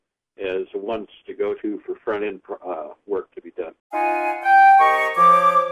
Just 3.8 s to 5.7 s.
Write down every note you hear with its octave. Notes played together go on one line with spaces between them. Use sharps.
D#4 F4 F5 F#5 G#5
G5
C2 D#5 A#5 C#6
F3 C#5 D6